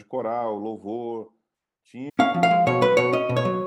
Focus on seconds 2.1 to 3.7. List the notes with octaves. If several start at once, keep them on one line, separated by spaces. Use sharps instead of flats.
C#4 F5
F3
F5
G#3
B2 C#5
F#3 B4
B2 C#5
C#4 D#5
B2
C#5
F#3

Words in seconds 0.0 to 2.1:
de Coral, Louvor, tinha,